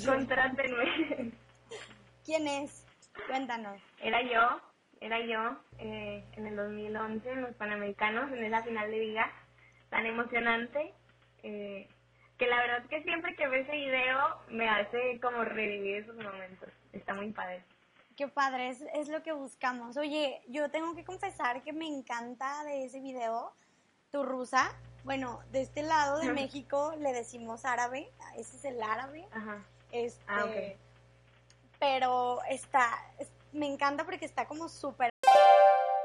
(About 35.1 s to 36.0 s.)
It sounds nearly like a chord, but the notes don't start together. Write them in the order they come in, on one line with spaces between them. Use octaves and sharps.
C5 G5 F5 D5